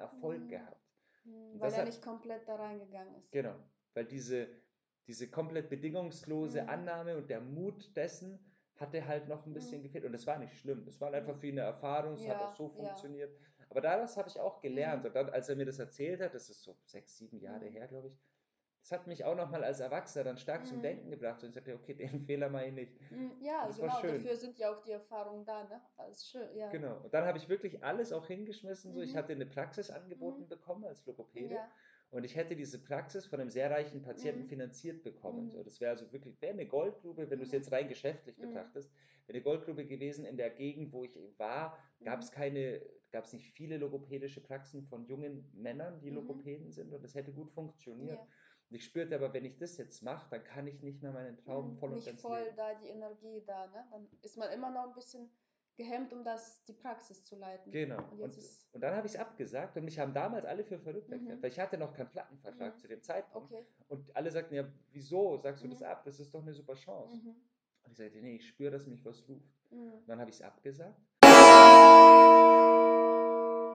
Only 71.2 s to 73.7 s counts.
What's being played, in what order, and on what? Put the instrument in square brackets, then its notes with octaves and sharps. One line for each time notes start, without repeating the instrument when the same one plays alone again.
[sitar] A#3 E4 [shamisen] C#4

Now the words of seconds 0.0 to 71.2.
Erfolg Mhm. gehabt. Mhm, Und Weil er hat- nicht komplett da reingegangen ist. Genau, weil diese, diese komplett bedingungslose Mhm. Annahme und der Mut dessen hatte halt noch ein bisschen Mhm. gefehlt. Und es war nicht schlimm. Es war einfach Mhm. wie eine Erfahrung, es hat Ja, auch so ja. funktioniert. Aber daraus habe ich auch gelernt. Mhm. Und dann, als er mir das erzählt hat, das ist so sechs, sieben Jahre Mhm. her, glaube ich, das hat mich auch nochmal als Erwachsener dann stark zum Mhm. Denken gebracht. Und ich sagte, okay, den Fehler mache ich nicht. Mhm, Ja, das genau, dafür sind ja auch die Erfahrungen da, ne? Alles schön, ja. Genau. Und dann habe ich wirklich alles auch hingeschmissen. So, ich Mhm. hatte eine Praxis angeboten Mhm. bekommen als Logopäde. Ja. Und ich hätte diese Praxis von einem sehr reichen Patienten Mhm. finanziert bekommen. Mhm. So, das wäre also wirklich, wäre eine Goldgrube, wenn du es jetzt rein geschäftlich betrachtest, wäre eine Goldgrube gewesen in der Gegend, wo ich war, gab es keine, gab es nicht viele logopädische Praxen von jungen Männern, die. Logopäden sind und das hätte gut funktioniert. Ja. Und ich spürte aber, wenn ich das jetzt mache, dann kann ich nicht mehr meinen Traum Mhm. voll und Nicht ganz voll leben. da, die Energie da, ne? Dann ist man immer noch ein bisschen gehemmt, um das die Praxis zu leiten. Genau. Und, und, und dann habe ich es abgesagt und mich haben damals alle für verrückt mhm. erklärt, weil ich hatte noch keinen Plattenvertrag mhm. zu dem Zeitpunkt. Okay. Und alle sagten ja, wieso sagst du mhm. das ab? Das ist doch eine super Chance. Mhm. Und ich sagte, nee, ich spüre, dass mich was ruft. Mhm. Und dann habe ich es abgesagt.